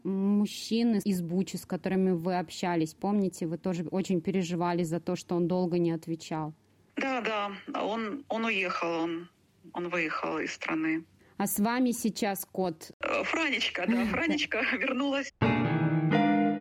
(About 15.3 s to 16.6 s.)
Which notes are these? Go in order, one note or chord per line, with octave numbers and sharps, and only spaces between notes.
B2 A3 A#3 D4 G#4
D#3 E3
G#3 D4 A#4 B4 F5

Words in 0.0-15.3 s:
мужчины из Бучи, с которыми вы общались? Помните, вы тоже очень переживали за то, что он долго не отвечал. Да, да, он, он уехал, он, он выехал из страны. А с вами сейчас кот? Э, Франечка, да, Франечка вернулась